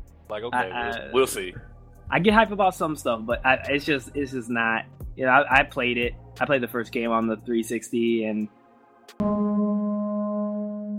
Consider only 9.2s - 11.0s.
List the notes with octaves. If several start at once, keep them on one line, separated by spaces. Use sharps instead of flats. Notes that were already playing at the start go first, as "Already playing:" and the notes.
Already playing: G#3
G#3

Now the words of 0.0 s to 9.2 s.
Like, okay, I- we'll, I- we'll see. I get hype about some stuff, but I, it's just it's just not. You know, I, I played it. I played the first game on the 360, and